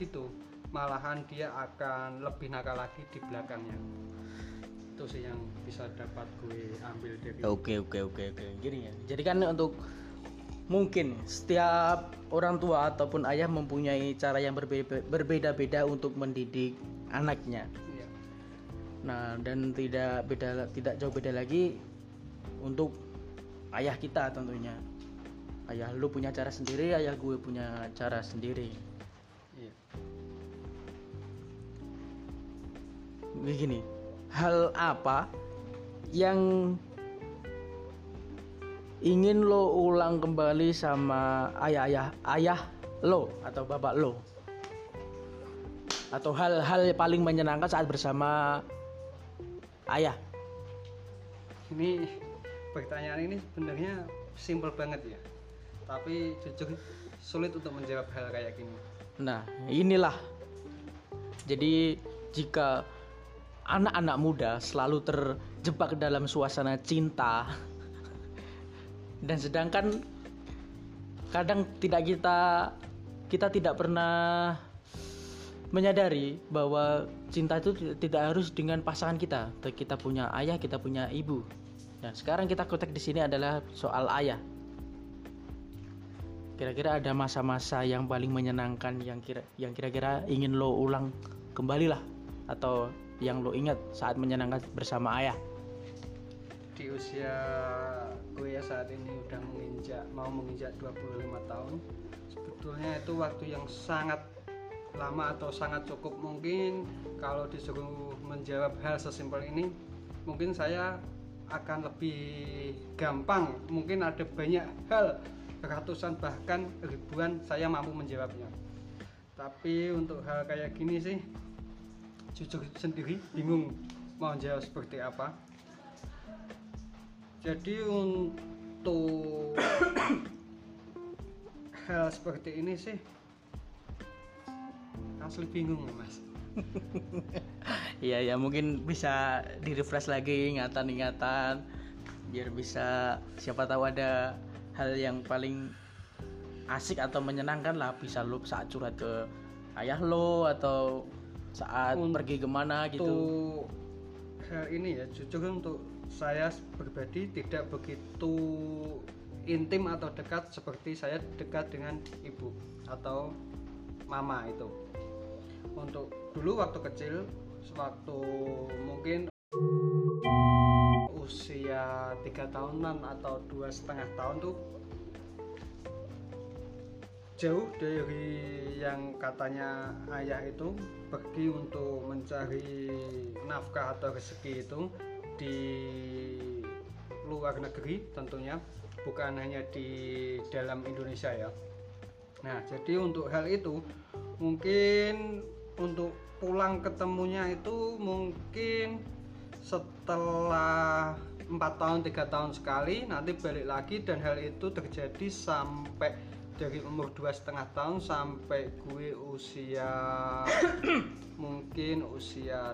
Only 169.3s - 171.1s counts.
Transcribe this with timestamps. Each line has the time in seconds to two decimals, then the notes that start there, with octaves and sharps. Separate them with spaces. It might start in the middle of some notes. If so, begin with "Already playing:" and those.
169.54 D3 D#3 F#4
170.24 D#2 B2 B3 E5 G5 C6